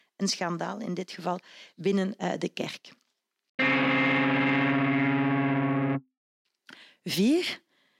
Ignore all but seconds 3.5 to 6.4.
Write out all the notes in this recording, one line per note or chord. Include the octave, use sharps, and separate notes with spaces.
C#3 C4